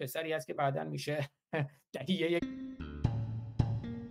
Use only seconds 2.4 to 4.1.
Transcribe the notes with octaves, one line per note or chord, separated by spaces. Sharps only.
C4
D2
A2
A2
A#3